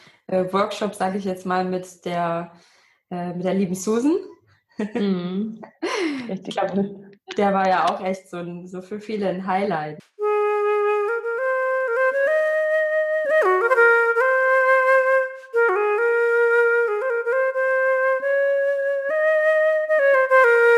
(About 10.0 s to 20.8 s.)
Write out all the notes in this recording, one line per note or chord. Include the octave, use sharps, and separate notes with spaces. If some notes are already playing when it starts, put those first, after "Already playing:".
G#4
A#4
A#4
C5
A#4
C5
C#5
D#5
C#5
D#5
G#4
F#4
A#4
C5
A#4
A#4
C5
A#4
F#4
G#4
A#4
G#4
C5
A#4
A#4
C5
C5
C#5
D#5
D#5
C#5
C5
C5
A#4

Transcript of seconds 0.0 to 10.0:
äh, Workshop, sage ich jetzt mal, mit der, äh, mit der lieben Susan. Mhm. ich glaube, der war ja auch echt so, ein, so für viele ein Highlight.